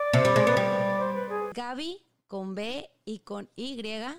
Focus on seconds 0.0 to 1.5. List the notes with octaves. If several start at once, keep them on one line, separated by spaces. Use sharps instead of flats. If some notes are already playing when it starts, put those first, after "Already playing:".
Already playing: D5
C3
G3
G#3
B3
G3
C5
B4
G#4